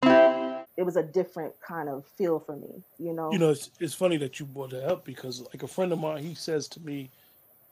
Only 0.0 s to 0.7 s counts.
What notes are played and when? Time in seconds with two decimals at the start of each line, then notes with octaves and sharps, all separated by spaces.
0.03 C4
0.06 E4
0.10 G4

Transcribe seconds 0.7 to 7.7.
it was a different kind of feel for me, you know? You know, it's, it's funny that you brought that up because, like, a friend of mine, he says to me,